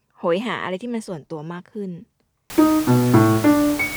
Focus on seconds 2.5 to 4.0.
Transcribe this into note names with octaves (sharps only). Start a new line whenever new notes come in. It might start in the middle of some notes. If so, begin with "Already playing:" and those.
D#4
B2
A2
D4
C#7